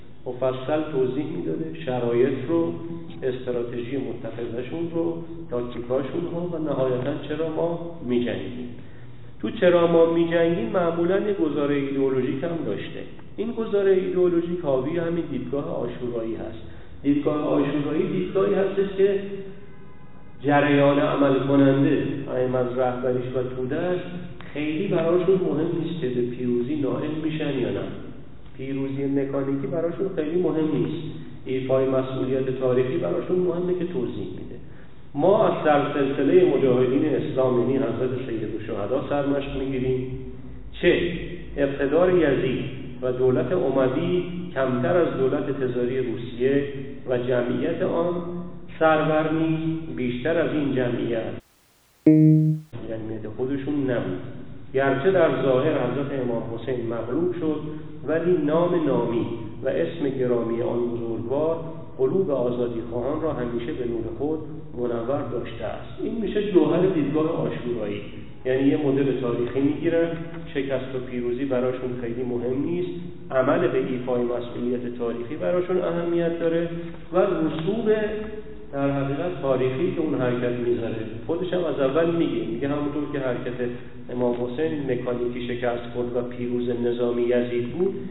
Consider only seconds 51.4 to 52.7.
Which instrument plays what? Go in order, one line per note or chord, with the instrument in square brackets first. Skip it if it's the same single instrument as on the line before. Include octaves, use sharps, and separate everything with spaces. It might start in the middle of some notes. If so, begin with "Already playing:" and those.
[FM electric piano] D#3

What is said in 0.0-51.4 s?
مفصل توضیح می‌داده شرایط رو استراتژی متخذشون رو تاکتیکاشون رو و نهایتا چرا ما میجنگیم. تو چرا ما میجنگیم معمولا یه گزاره ایدئولوژیک هم داشته. این گزاره ایدئولوژیک حاوی همین دیدگاه آشورایی هست. دیدگاه آشورایی دیدگاهی هستش که جریان عمل کننده ایم از رهبریش و تودش خیلی براشون مهم نیست که به پیروزی نائل میشن یا نه. پیروزی مکانیکی براشون خیلی مهم نیست. ایفای مسئولیت تاریخی براشون مهمه که توضیح میده. ما از سلسله مجاهدین اسلام یعنی حضرت سید الشهدا سرمشق می‌گیریم. چه؟ اقتدار یزید و دولت اموی کمتر از دولت تزاری روسیه و جمعیت آن سربر نیست بیشتر از این جمعیت